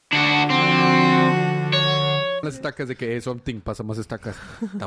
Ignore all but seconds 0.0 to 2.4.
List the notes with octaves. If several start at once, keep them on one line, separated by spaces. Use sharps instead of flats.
D3 D4 F#4
F3 C4 F#4
C#5